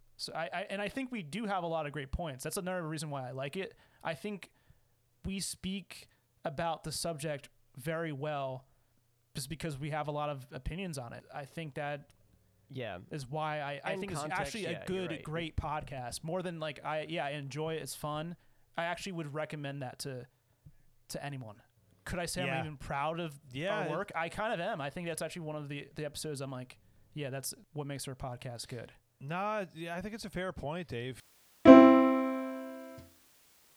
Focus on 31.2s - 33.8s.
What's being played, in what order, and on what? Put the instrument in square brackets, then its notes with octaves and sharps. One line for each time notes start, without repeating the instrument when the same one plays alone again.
[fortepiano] C4 E4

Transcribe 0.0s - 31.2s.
So I, I and I think we do have a lot of great points. That's another reason why I like it. I think we speak about the subject very well just because we have a lot of opinions on it. I think that Yeah. is why I, I And think context, it's actually yeah, a you're good, right. great podcast. More than like I yeah, I enjoy it. It's fun. I actually would recommend that to to anyone. Could I say Yeah. I'm even proud of Yeah, our work? I kind of am. I think that's actually one of the the episodes I'm like, yeah, that's what makes our podcast good. No, yeah, I think it's a fair point, Dave.